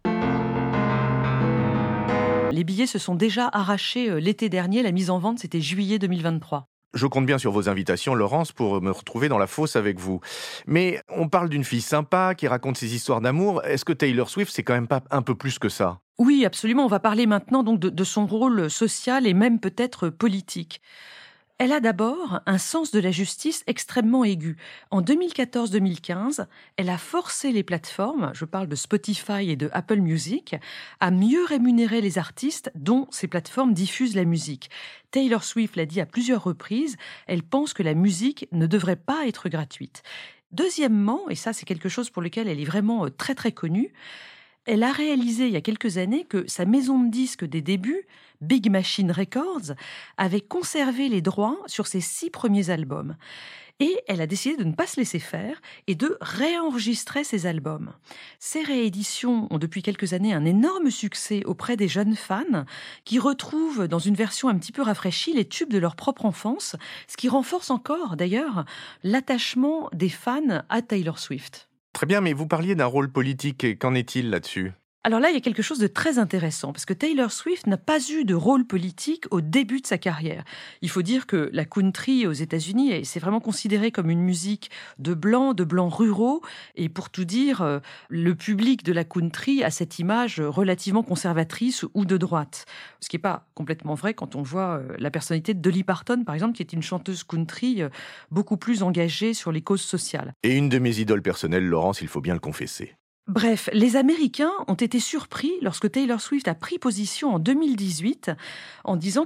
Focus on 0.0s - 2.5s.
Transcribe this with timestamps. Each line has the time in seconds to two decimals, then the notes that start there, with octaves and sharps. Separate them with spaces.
0.05 F3 A3
0.21 C2
0.39 C2
0.55 C2
0.73 C2 G#3
0.90 C3
1.07 C2
1.24 C3
1.40 E3 A3
1.57 G#2
1.74 G#2
1.92 G#2
2.08 G#2 G#3 B3
2.25 E3